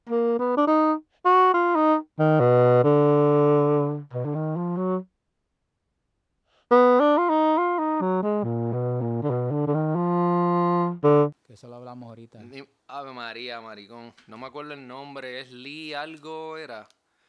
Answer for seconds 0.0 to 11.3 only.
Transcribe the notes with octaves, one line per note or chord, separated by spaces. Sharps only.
A#3
B3
D4
D#4
F#4
F4
D#4
D#3
B2
D3
B2
D3
D#3
F3
F#3
B3
D4
F4
D#4
F4
D#4
F#3
G#3
A#2
B2
A#2
D3
B2
D3
D3
D#3
F3
D3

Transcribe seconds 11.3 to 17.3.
Que eso lo hablamos ahorita. Ni- Ave María, maricón. No me acuerdo el nombre. Es Lee algo era.